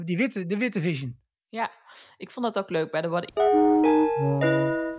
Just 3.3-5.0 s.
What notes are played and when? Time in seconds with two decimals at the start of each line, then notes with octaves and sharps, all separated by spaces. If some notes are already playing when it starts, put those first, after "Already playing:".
3.37 G#4 E5 F#5
3.52 D#4
3.84 A#4 G#5 A5
4.17 C#3
4.41 E4 B4 D#5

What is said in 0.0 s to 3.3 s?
die witte, de witte Vision. Ja, ik vond dat ook leuk bij de What